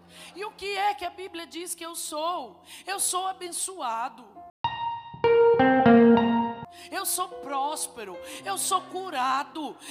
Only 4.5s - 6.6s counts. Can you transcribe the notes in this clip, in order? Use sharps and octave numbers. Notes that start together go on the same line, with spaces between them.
A#5
A#4
C4
A#3
A#5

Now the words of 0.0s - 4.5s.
E o que é que a Bíblia diz que eu sou? Eu sou abençoado,